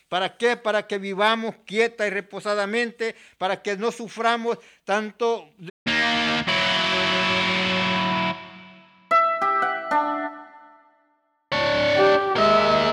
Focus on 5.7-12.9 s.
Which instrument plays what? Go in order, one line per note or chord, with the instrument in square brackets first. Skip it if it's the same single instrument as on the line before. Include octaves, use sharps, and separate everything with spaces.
[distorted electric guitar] D#2 A#3
F#3 E4
[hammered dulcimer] E5
G4
F#5
D4
[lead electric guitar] D4 C#5
[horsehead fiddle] G4
[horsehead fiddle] G#3 E5 [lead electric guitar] A#3 D#5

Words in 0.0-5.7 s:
¿Para qué? Para que vivamos quieta y reposadamente, para que no suframos tanto,